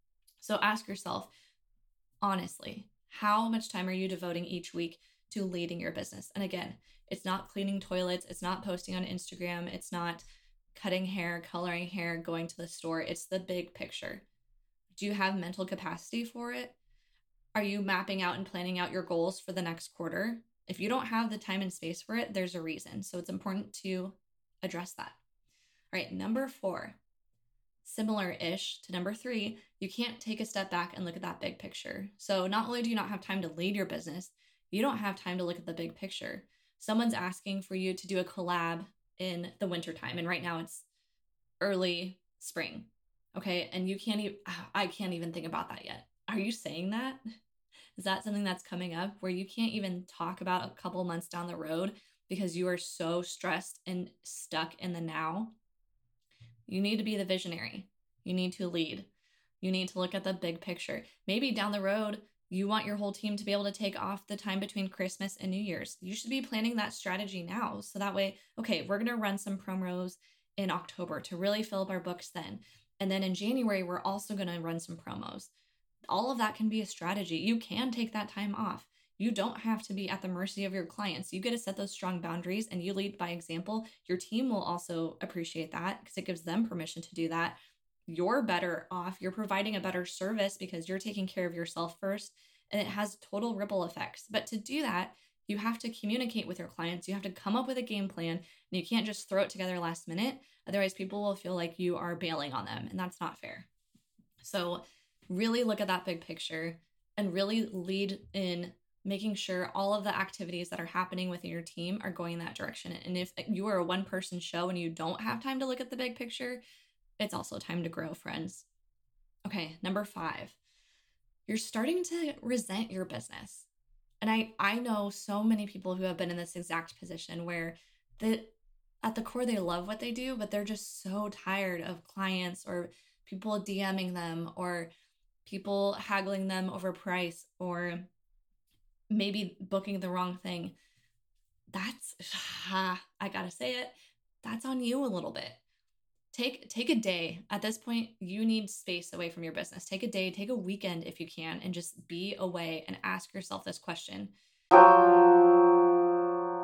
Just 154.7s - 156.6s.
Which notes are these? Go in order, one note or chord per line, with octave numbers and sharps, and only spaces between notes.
F3 F#3 G5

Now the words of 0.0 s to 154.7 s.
So ask yourself, honestly, how much time are you devoting each week to leading your business? And again, it's not cleaning toilets, it's not posting on Instagram, it's not cutting hair, coloring hair, going to the store. It's the big picture. Do you have mental capacity for it? Are you mapping out and planning out your goals for the next quarter? If you don't have the time and space for it, there's a reason. So it's important to address that. All right, number four, similar ish to number three, you can't take a step back and look at that big picture. So, not only do you not have time to lead your business, you don't have time to look at the big picture. Someone's asking for you to do a collab in the wintertime, and right now it's early spring. Okay. And you can't even, I can't even think about that yet. Are you saying that? Is that something that's coming up where you can't even talk about a couple months down the road because you are so stressed and stuck in the now? You need to be the visionary. You need to lead. You need to look at the big picture. Maybe down the road, you want your whole team to be able to take off the time between Christmas and New Year's. You should be planning that strategy now. So that way, okay, we're going to run some promos in October to really fill up our books then. And then in January, we're also going to run some promos. All of that can be a strategy. You can take that time off. You don't have to be at the mercy of your clients. You get to set those strong boundaries and you lead by example. Your team will also appreciate that because it gives them permission to do that. You're better off. You're providing a better service because you're taking care of yourself first and it has total ripple effects. But to do that, you have to communicate with your clients. You have to come up with a game plan and you can't just throw it together last minute. Otherwise, people will feel like you are bailing on them and that's not fair. So, really look at that big picture and really lead in making sure all of the activities that are happening within your team are going in that direction. And if you are a one person show and you don't have time to look at the big picture, it's also time to grow, friends. Okay, number five, you're starting to resent your business. And I, I know so many people who have been in this exact position where the at the core they love what they do, but they're just so tired of clients or people DMing them or people haggling them over price or maybe booking the wrong thing, that's I gotta say it, that's on you a little bit. Take take a day. At this point, you need space away from your business. Take a day, take a weekend if you can, and just be away and ask yourself this question.